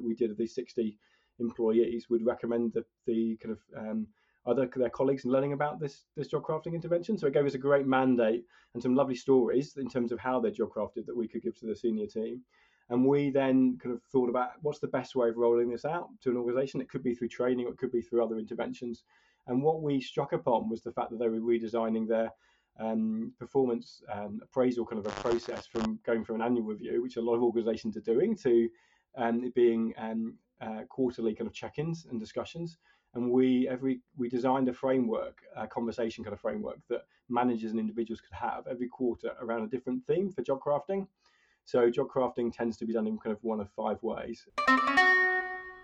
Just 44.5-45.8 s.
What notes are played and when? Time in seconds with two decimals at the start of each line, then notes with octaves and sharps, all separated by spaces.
44.58 D5
44.68 C4
44.77 D5
44.87 C#4
44.97 F#4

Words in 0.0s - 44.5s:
we did of these 60 employees would recommend the, the kind of um, other their colleagues and learning about this this job crafting intervention. So it gave us a great mandate and some lovely stories in terms of how they're job crafted that we could give to the senior team. And we then kind of thought about what's the best way of rolling this out to an organization. It could be through training, or it could be through other interventions. And what we struck upon was the fact that they were redesigning their um, performance um, appraisal kind of a process from going from an annual review, which a lot of organizations are doing, to um, being um, uh, quarterly kind of check-ins and discussions. And we every we designed a framework, a conversation kind of framework that managers and individuals could have every quarter around a different theme for job crafting. So job crafting tends to be done in kind of one of five ways.